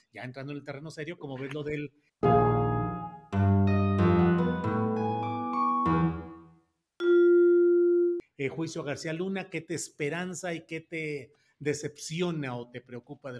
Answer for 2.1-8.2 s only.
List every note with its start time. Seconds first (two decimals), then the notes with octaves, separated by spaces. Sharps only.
2.23 A#1 D#2 G#4 F5 G#5
3.32 G2
3.67 D#5
3.98 F2
4.19 F#5
4.38 B3
4.64 A2
4.96 G#5
5.23 D6
5.53 C#6
5.85 E2
7.00 F4